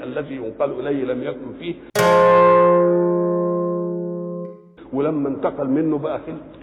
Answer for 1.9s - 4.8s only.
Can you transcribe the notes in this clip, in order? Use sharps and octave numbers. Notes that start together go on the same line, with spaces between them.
F3 G#3